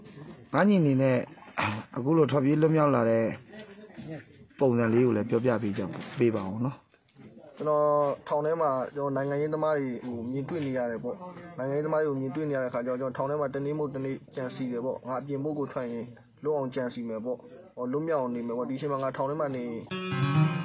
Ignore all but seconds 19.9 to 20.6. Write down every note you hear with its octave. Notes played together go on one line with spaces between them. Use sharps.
F#3
C3
C#3
D#3
F3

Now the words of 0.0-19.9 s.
ငါညီအနေနဲ့အခုလိုထွက်ပြေးလွတ်မြောက်လာတဲ့ပုံစံလေးကိုလည်းပြောပြပေးကြပေးပါအောင်နော်ကျွန်တော်ထောင်ထဲမှာကျွန်တော်နိုင်ငံရေးသမားတွေဟိုမြင်တွေ့နေရတယ်ပေါ့နိုင်ငံရေးသမားတွေကိုမြင်တွေ့နေရတဲ့ခါကျတော့ကျွန်တော်ထောင်ထဲမှာတနေ့မို့တနေ့ကြံစီတယ်ပေါ့ငါအပြင်ဘုတ်ကိုထွက်ရင်လွတ်အောင်ကြံစီမယ်ပေါ့ဟောလွတ်မြောက်အောင်နေမယ်ပေါ့ဒီချိန်မှာငါထောင်ထဲမှာနေ